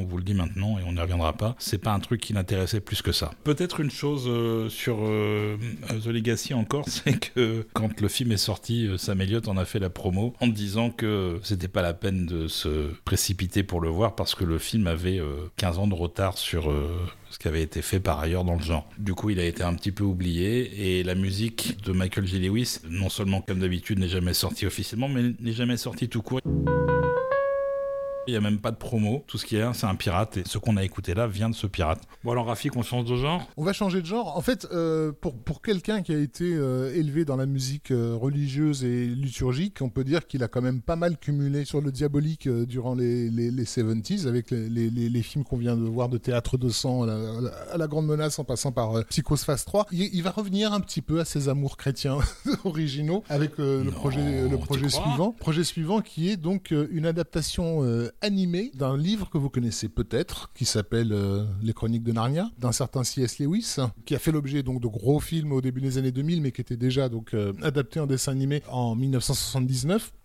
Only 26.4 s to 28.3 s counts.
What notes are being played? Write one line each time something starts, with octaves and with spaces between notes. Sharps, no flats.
D#2 C#3 E3
B4
B4
B4
C5
C#5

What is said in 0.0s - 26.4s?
vous le dit maintenant et on n'y reviendra pas, c'est pas un truc qui l'intéressait plus que ça. Peut-être une chose euh, sur euh, The Legacy encore, c'est que quand le film est sorti, euh, Sam Elliott en a fait la promo en disant que c'était pas la peine de se précipiter pour le voir parce que le film avait 15 ans de retard sur ce qui avait été fait par ailleurs dans le genre. Du coup, il a été un petit peu oublié et la musique de Michael G. Lewis, non seulement comme d'habitude, n'est jamais sortie officiellement, mais n'est jamais sortie tout court.